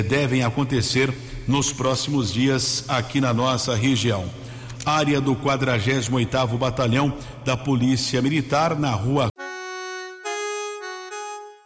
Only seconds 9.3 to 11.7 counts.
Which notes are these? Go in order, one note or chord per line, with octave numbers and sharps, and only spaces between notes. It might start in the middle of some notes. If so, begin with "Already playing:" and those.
C#4 F#4
F4 G#4
F#4
G#4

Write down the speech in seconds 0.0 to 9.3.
devem acontecer nos próximos dias aqui na nossa região área do 48º Batalhão da Polícia Militar, na rua